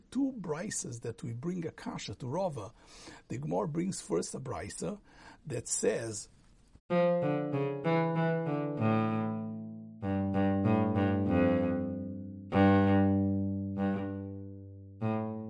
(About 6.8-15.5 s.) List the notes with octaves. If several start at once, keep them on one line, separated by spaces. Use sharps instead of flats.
F3
D3
C#3
E3
E3
D3
A2
G2
G2
A2
G2
F2
G2
G2
A2